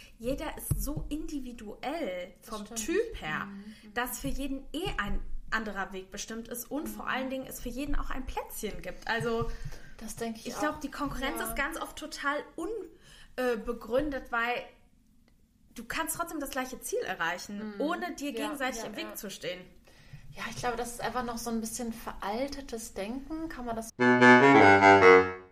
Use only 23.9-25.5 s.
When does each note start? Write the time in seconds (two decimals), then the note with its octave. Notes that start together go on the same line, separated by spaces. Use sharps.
24.00 B2
24.20 B2
24.41 C#3
24.54 A2
24.61 G2
24.81 G2
25.01 F#2